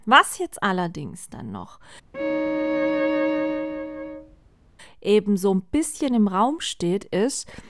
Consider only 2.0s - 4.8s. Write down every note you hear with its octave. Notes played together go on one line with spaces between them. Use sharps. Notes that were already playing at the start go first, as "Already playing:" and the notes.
D#4 C#5